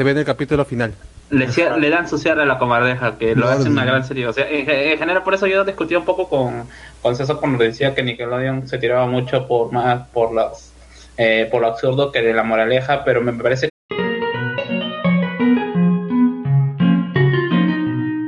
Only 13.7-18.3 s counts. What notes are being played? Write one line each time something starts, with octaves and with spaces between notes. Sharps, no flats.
G#4
F#3 A#3 A#4
A#4
B2 B4
C#5
F#3 A#3
D#5
F3 C#5
B4
B3 A#4
G#4
F3
B3
C#3
F3 A#3 C#4
C#3 F#4
F4
F3 A#3 C#4 D#4
D#4
B2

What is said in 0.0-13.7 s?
ve en el capítulo final. Le, le dan su cierre a la comardeja, que lo hace una gran serie. O sea, en, en general, por eso yo discutía un poco con, con César cuando decía que Nickelodeon se tiraba mucho por más por las eh, por lo absurdo que de la moraleja, pero me parece